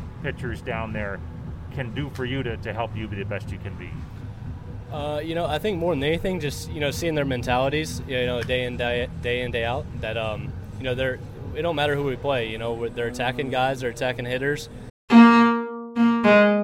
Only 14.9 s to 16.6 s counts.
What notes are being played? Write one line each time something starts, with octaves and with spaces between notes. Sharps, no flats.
A#3
A#3
G#3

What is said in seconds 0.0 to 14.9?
pitchers down there can do for you to, to help you be the best you can be? Uh, you know, I think more than anything, just you know, seeing their mentalities, you know, day in day, day in day out. That um, you know, they're it don't matter who we play. You know, they're attacking guys, they're attacking hitters,